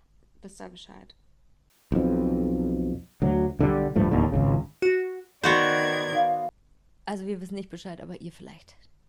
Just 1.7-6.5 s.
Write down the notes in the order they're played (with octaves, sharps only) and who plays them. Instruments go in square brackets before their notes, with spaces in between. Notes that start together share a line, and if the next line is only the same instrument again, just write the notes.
[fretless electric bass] B1 F2
D2 F#3
B1 D3 F#3 G3
D1 G2 F3 A3
D1 D#2 D3
G#1 C#2 C#3
[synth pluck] F#4
[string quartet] D#3 D5 G#6 [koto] B3 F#4 C5
[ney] F5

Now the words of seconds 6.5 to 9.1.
Also wir wissen nicht Bescheid, aber ihr vielleicht.